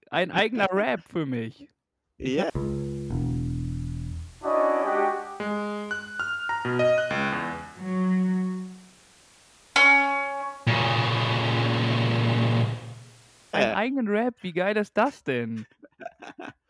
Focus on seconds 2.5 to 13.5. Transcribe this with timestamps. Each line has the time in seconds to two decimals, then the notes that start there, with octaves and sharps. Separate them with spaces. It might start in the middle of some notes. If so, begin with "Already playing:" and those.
2.55 C#2
3.10 E1
4.44 C#4 D4 E4 F#4 D5 D#5
4.84 G#3 D4 F#4 G4
5.40 G#3
5.91 F#6
6.20 F6
6.49 A#5
6.65 B2
6.79 D#5
6.98 F#6
7.10 C#2
7.32 E2
7.78 F#3
9.76 C#4
10.67 A#2 C#3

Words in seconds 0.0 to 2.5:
Ein eigener Rap für mich. Ich yeah.